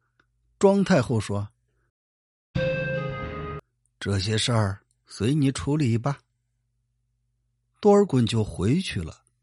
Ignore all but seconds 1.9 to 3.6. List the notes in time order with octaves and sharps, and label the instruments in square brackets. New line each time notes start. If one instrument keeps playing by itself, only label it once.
[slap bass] C#3 E3 G3 [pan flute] C5
[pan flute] G#4
[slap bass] G#1
D#2 G#2 D3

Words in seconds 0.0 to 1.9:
庄太后说